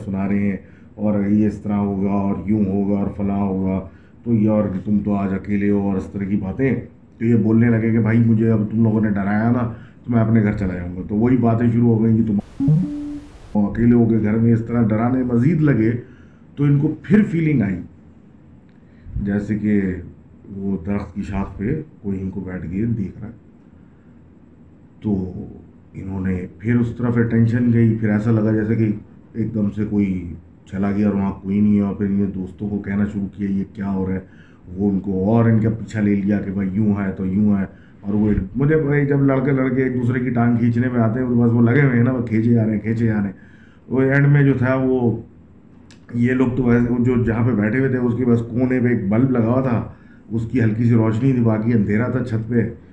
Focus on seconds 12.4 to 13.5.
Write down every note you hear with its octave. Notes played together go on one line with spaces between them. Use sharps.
C#4
D#3
F#3
D4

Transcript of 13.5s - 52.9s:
اکیلے ہو کے گھر میں اس طرح ڈرانے مزید لگے، تو ان کو پھر فیلنگ آئی۔ جیسے کہ وہ درخت کی شاخ پہ کوئی ان کو بیٹھ کے دیکھ رہا۔ ہے تو انہوں نے پھر اس طرف ٹینشن گئی، پھر ایسا لگا جیسے کہ ایک دم سے کوئی چلا گیا اور وہاں کوئی نہیں ہے اور پھر یہ دوستوں کو کہنا شروع کیا یہ کیا ہو رہا ہے؟ وہ ان کو اور ان کا پیچھا لے لیا کہ بھائی یوں ہے تو یوں ہے۔ اور وہ مجھے بھائی جب لڑکے لڑکے ایک دوسرے کی ٹانگ کھینچنے میں آتے ہیں، تو بس وہ لگے ہوئے ہیں نا، وہ کھینچے جا رہے ہیں، کھینچے جا رہے ہیں۔ وہ اینڈ میں جو تھا، وہ یہ لوگ تو ویسے جو جہاں پہ بیٹھے ہوئے تھے، اس کے بس کونے پہ ایک بلب لگا ہوا تھا۔ اس کی ہلکی سی روشنی تھی، باقی اندھیرا تھا چھت پہ۔